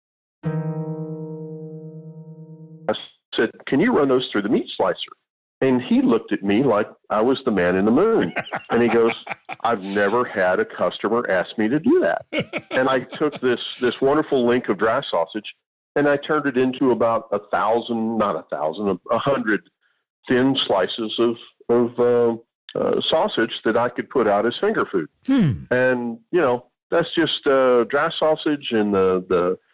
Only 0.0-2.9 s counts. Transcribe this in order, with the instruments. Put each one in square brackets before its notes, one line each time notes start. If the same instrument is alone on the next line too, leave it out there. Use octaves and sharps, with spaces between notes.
[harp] D#3 E3 D#4